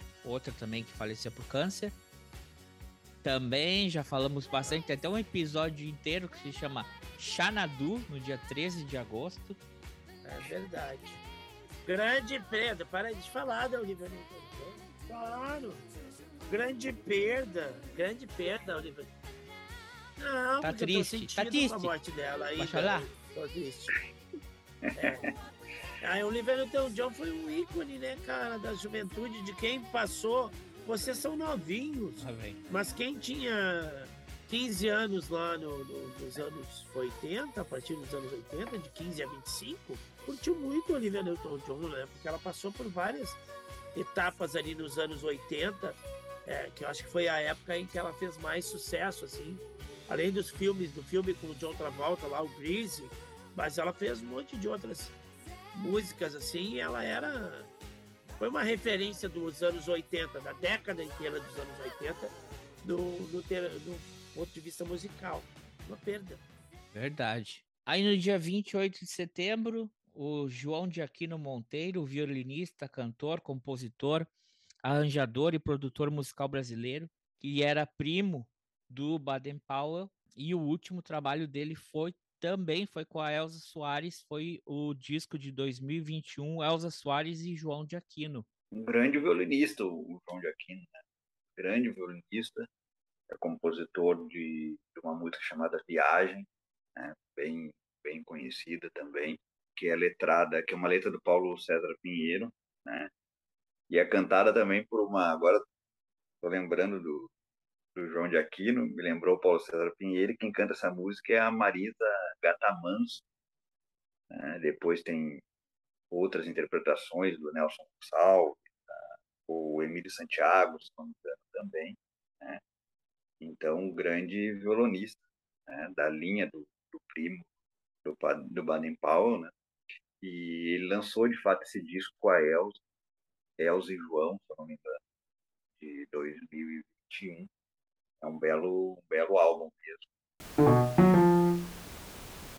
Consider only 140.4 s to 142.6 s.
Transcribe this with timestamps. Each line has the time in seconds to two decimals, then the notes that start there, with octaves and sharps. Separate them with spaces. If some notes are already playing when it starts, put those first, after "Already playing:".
140.58 D3
140.66 B2
140.98 F#3
141.14 F3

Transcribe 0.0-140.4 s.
Outra também que faleceu por câncer. Também já falamos bastante, tem até um episódio inteiro que se chama Xanadu, no dia 13 de agosto. É verdade. Grande perda. Para de falar da Olivia Newton-John. Claro. Grande perda. Grande perda, Olivia. Não, Tá porque eu tô triste, tá triste. A morte dela aí. Vai chorar? Tô triste. É. A Olivia Newton-John foi um ícone, né, cara, da juventude, de quem passou. Vocês são novinhos. Bem. Mas quem tinha 15 anos lá no, no- nos anos 80, a partir dos anos 80, de 15 a 25, curtiu muito a Olivia Newton-John, né? Porque ela passou por várias etapas ali nos anos 80, é, que eu acho que foi a época em que ela fez mais sucesso, assim. Além dos filmes, do filme com o John Travolta lá, o Grease, mas ela fez um monte de outras músicas, assim, e ela era... Foi uma referência dos anos 80, da década inteira dos anos 80, do, do, ter- do ponto de vista musical. Uma perda. Verdade. Aí no dia 28 de setembro, o João de Aquino Monteiro, violinista, cantor, compositor, arranjador e produtor musical brasileiro, que era primo do Baden Powell, e o último trabalho dele foi também foi com a Elza Soares, foi o disco de 2021, Elza Soares e João de Aquino. um grande violinista, o João de Aquino, né? grande violinista, é compositor de, de uma música chamada Viagem, né? bem, bem conhecida também, que é letrada, que é uma letra do Paulo César Pinheiro, né? e é cantada também por uma, agora estou lembrando do, do João de Aquino, me lembrou Paulo César Pinheiro, e quem canta essa música é a Marisa Gatamanso, né? depois tem outras interpretações do Nelson Gonçalves, o Emílio Santiago, se não me engano, também. Então, um grande violonista né? da linha do, do primo do, do Baden Powell, né? e ele lançou, de fato, esse disco com a Elza, Elza e João, se não me engano, de 2021. É um belo, um belo álbum mesmo,